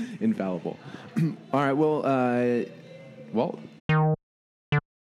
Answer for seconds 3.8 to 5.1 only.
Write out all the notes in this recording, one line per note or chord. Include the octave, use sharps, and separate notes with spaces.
D#3
D3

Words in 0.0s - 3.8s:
Infallible. All right. Well, uh, well,